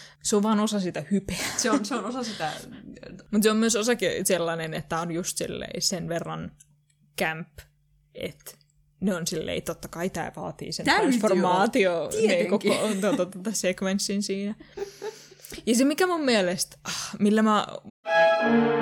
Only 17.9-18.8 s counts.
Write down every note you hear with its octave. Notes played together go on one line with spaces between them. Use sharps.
E5 G#5
D3 A#3